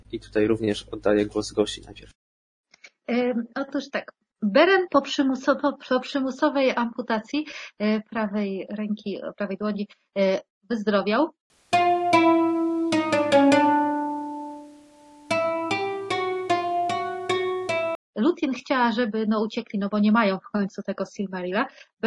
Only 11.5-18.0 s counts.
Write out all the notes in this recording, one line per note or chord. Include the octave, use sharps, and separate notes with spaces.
F4
E4
D#4
D4
C#4
D4
E4
G4
F#4
F4
F#4
F#4
E4